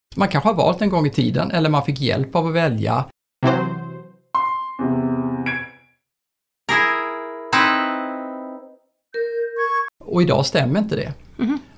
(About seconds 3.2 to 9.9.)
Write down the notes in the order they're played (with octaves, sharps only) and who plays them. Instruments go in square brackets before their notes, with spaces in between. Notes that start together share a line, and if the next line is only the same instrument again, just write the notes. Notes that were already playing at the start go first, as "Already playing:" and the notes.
[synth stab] C3 E3 F#3 C5
[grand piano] C6
E2 C3
G#6 D7
[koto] E4 G#4 A#4
C4 D#4 E4 B4
[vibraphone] A#4 [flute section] G6
[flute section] C#6 G#6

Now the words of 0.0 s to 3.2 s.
Man kanske har valt en gång i tiden eller man fick hjälp av att välja